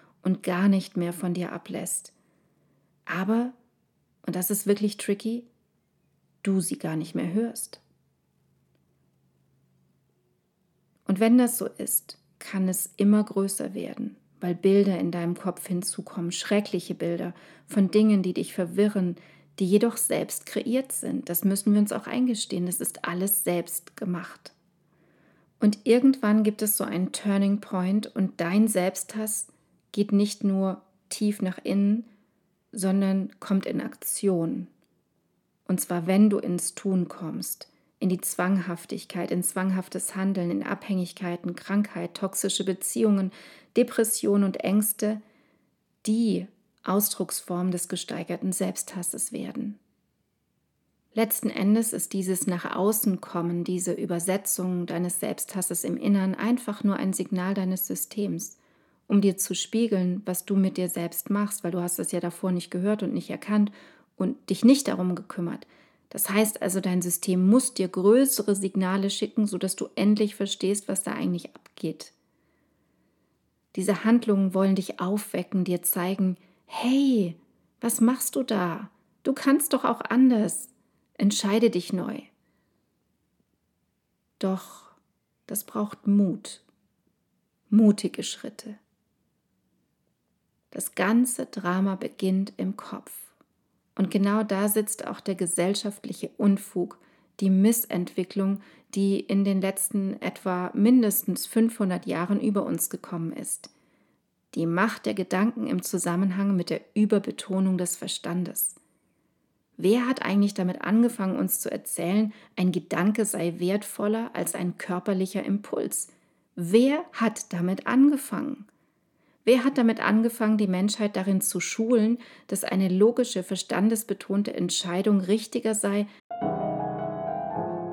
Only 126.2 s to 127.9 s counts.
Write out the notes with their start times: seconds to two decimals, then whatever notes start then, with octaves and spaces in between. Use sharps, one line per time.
126.31 F5
126.41 D#2 C#3 E3 G3 E5 F#5
126.60 D#5 F5
126.79 F#5 G#5
126.98 E5 F#5
127.27 F5 G5
127.50 A5
127.55 A2 F3 G#3 F#5 G#5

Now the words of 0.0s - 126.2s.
und gar nicht mehr von dir ablässt. Aber, und das ist wirklich tricky, du sie gar nicht mehr hörst. Und wenn das so ist, kann es immer größer werden, weil Bilder in deinem Kopf hinzukommen, schreckliche Bilder von Dingen, die dich verwirren, die jedoch selbst kreiert sind. Das müssen wir uns auch eingestehen, das ist alles selbst gemacht. Und irgendwann gibt es so einen Turning Point und dein Selbsthass geht nicht nur tief nach innen, sondern kommt in Aktion. Und zwar, wenn du ins Tun kommst, in die Zwanghaftigkeit, in zwanghaftes Handeln, in Abhängigkeiten, Krankheit, toxische Beziehungen, Depression und Ängste, die Ausdrucksform des gesteigerten Selbsthasses werden. Letzten Endes ist dieses nach außen kommen, diese Übersetzung deines Selbsthasses im Innern einfach nur ein Signal deines Systems, um dir zu spiegeln, was du mit dir selbst machst, weil du hast es ja davor nicht gehört und nicht erkannt und dich nicht darum gekümmert, das heißt also, dein System muss dir größere Signale schicken, sodass du endlich verstehst, was da eigentlich abgeht. Diese Handlungen wollen dich aufwecken, dir zeigen, hey, was machst du da? Du kannst doch auch anders. Entscheide dich neu. Doch das braucht Mut, mutige Schritte. Das ganze Drama beginnt im Kopf. Und genau da sitzt auch der gesellschaftliche Unfug, die Missentwicklung, die in den letzten etwa mindestens 500 Jahren über uns gekommen ist. Die Macht der Gedanken im Zusammenhang mit der Überbetonung des Verstandes. Wer hat eigentlich damit angefangen, uns zu erzählen, ein Gedanke sei wertvoller als ein körperlicher Impuls? Wer hat damit angefangen? Wer hat damit angefangen, die Menschheit darin zu schulen, dass eine logische, verstandesbetonte Entscheidung richtiger sei